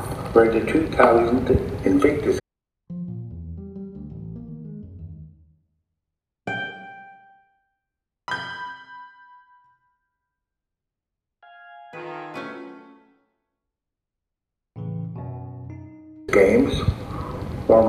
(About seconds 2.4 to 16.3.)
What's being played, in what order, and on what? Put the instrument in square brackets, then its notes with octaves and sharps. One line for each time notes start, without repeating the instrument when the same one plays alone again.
[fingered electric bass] F3
A#2
E2
G3
G3
D2
A1
A#3
D#3
G#3
F#2
D#2
[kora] G5
[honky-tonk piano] B5 G6
[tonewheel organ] F5 G#5
[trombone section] D#3 [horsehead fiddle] F4 A4 [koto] B4
[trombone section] F#3 [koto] A3 C#4 B4
[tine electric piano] A2 C#3 E3
F#2 B2
D#4